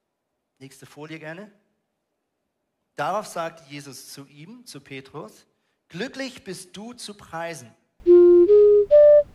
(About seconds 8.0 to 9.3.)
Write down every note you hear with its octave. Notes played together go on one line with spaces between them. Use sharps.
F4
G#4
D5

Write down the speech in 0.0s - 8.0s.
Nächste Folie gerne. Darauf sagte Jesus zu ihm, zu Petrus, Glücklich bist du zu preisen,